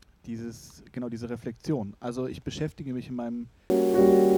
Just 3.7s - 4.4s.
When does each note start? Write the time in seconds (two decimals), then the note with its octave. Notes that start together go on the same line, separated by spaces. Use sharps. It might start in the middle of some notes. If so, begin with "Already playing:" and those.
Already playing: G3 A#3 C#4 F#4
3.94 G3 A#3 C#4 F#4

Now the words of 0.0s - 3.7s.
dieses, genau diese Reflexion. Also ich beschäftige mich in meinem